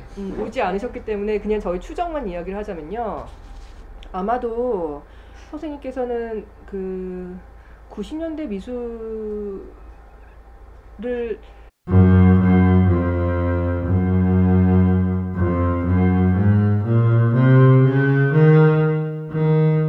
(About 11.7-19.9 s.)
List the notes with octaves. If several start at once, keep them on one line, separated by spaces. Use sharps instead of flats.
F#2
F#2
F2
F#2
F2
F#2
G#2
A#2
C3
C#3
D#3
D#3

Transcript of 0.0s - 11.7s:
음, 오지 않으셨기 때문에 그냥 저희 추정만 이야기를 하자면요. 아마도 선생님께서는 그 90년대 미술을